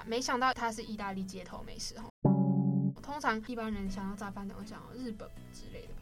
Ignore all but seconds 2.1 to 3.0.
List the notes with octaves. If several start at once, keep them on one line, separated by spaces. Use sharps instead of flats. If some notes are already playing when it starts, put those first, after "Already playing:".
C#3 F#3 G3 C#4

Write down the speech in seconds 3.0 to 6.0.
通常一般人想到炸饭团，会想到日本之类的吧？